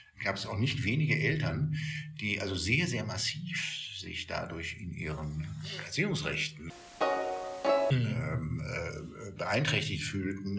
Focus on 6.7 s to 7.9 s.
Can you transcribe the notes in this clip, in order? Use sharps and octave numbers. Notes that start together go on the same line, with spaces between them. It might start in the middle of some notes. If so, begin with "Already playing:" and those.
Already playing: F4
C#4 F#4 A#4 D#5
C#4 E4 A4 C#5 E5